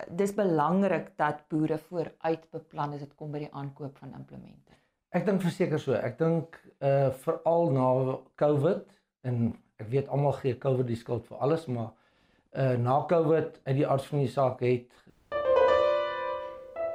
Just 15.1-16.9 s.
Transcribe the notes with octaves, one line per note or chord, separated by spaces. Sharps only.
D5
C5
B4
D5
E5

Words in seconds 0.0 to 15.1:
dis belangrik dat boere vooruit beplan as dit kom by die aankoop van implemente? Ek dink verseker so. Ek dink uh veral na COVID en ek weet almal gee COVID die skuld vir alles, maar uh na COVID uit die aard van die saak het